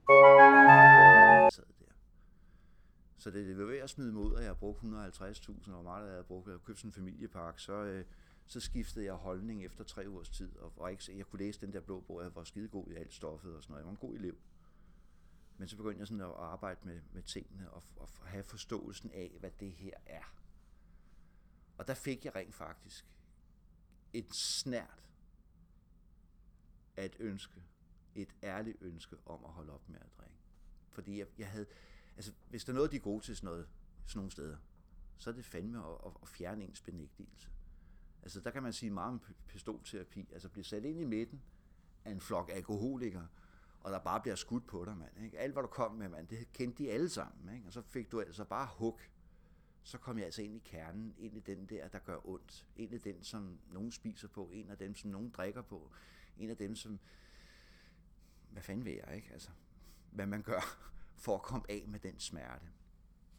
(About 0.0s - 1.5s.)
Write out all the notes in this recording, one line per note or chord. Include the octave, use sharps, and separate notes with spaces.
C#3 C#6
C#4 B5
C#4 G#5
G#3 G#5
C#3 A5
C#3
F#2
A3
F#3 G#5